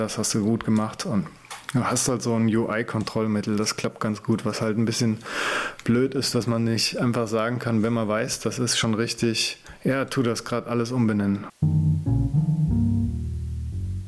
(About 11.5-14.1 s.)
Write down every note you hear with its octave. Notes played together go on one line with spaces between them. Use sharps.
F#2 D3 D#3 A3
A#1 A#2 C#3 C#4
D3 D#3 F3
C2 G2 A#3
D#1
F#1